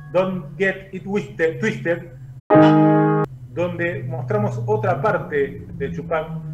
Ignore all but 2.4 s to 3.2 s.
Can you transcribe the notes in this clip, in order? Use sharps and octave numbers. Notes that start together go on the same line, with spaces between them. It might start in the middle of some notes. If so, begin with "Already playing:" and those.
D#3 G#3 D#4 G#4 D#5